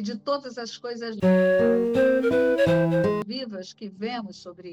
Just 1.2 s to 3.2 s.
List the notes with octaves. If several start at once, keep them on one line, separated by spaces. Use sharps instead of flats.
F#3 C#5
A#3
C4 C5
A#4
E4 B4
C#5
E3 C5
C5
G#3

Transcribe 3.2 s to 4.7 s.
vivas que vemos sobre